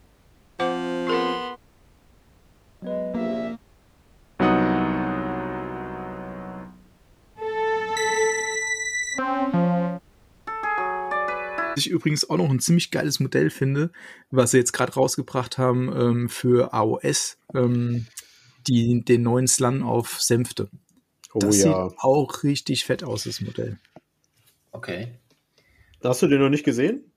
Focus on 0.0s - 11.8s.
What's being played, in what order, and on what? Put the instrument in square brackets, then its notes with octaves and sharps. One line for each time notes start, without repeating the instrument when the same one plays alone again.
[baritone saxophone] F3 [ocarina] C4 [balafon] C5 F#5 D6
[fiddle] B3 C6 [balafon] F4 G#4 A#4
[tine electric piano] F#3 B3 B4 [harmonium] G#3
[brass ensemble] A#1 E5 [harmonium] C3 [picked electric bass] A#3
[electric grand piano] C2 F#3 B3 D#4 F#5 D#6
[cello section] A4
[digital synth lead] B6
[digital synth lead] C4 [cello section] C#4
[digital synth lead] F3
[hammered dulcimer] A4
G#4
F#3
D5
B4
E4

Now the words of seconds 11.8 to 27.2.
ich übrigens auch noch ein ziemlich geiles Modell finde, was sie jetzt gerade rausgebracht haben ähm, für AOS, ähm, die, den neuen Slan auf Sänfte. oh Das ja. sieht auch richtig fett aus, das Modell. Okay. Hast du den noch nicht gesehen?